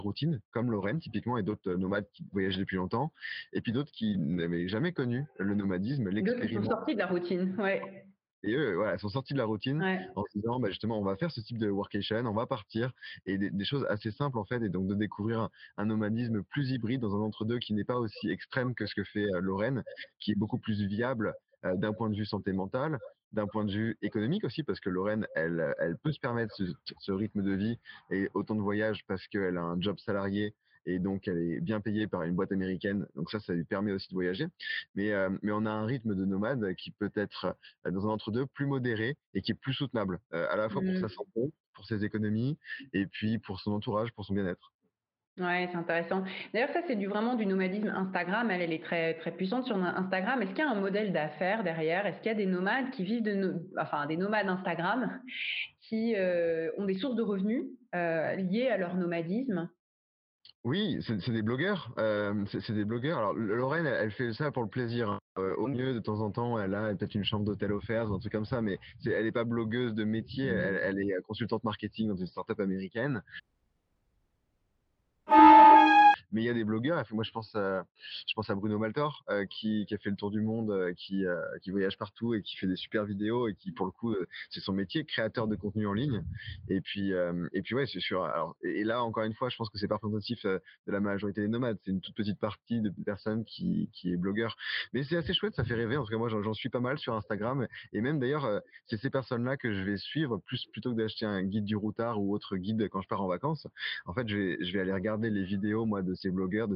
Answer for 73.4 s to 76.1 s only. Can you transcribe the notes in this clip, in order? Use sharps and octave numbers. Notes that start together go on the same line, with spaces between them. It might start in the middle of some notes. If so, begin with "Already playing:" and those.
D#4 E4 A5
G#5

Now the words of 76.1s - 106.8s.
Mais il y a des blogueurs. Moi, je pense à, je pense à Bruno Maltor, euh, qui, qui, a fait le tour du monde, qui, qui voyage partout et qui fait des super vidéos et qui, pour le coup, c'est son métier, créateur de contenu en ligne. Et puis, et puis ouais, c'est sûr. Alors, et là, encore une fois, je pense que c'est pas représentatif de la majorité des nomades. C'est une toute petite partie de personnes qui, qui est blogueur. Mais c'est assez chouette, ça fait rêver. En tout cas, moi, j'en suis pas mal sur Instagram. Et même d'ailleurs, euh, c'est ces personnes-là que je vais suivre plus plutôt que d'acheter un guide du routard ou autre guide quand je pars en vacances. En fait, je vais, je vais aller regarder les vidéos, moi, de ces blogueurs, de